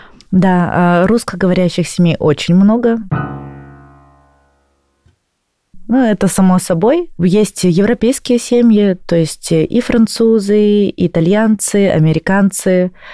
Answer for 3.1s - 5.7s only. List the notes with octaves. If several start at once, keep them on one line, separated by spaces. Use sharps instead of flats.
C#2 D3 D#6 E6 F#6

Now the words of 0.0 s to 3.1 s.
Да, а, русскоговорящих семей очень много.